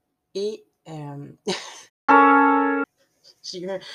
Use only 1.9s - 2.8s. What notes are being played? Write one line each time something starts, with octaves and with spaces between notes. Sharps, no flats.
C#4 A4 A#4 C#5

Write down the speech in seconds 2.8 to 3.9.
j'ai eu